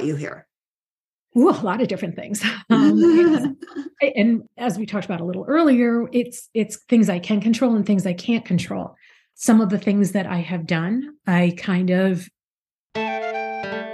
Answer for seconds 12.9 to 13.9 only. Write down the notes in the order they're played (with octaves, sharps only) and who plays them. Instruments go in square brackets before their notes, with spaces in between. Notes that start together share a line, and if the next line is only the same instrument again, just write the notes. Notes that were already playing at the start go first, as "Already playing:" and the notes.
[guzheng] A3 [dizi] A5
[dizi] G5
F5
G5
[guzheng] G3
A3